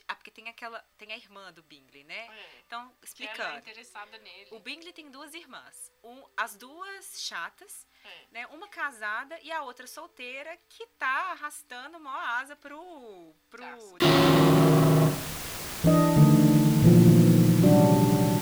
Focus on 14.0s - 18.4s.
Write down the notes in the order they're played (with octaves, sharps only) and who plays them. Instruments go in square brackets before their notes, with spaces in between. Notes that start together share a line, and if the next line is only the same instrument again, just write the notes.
[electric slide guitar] D#3 F#3 C#4 E4 F4
[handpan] E3 F#3 D4 D#5
D3 D#3 F3 A3
A#2 E3 F3
D#3
C3 F#3 G3 C#4 D4 F#4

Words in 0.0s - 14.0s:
Ah, porque tem aquela, tem a irmã do Bingley, né? É. Então, Que ela é explicando. interessada nele. O Bingley tem duas irmãs, um, as duas chatas, É. né? Uma casada e a outra solteira que tá arrastando uma asa pro, pro Darcy.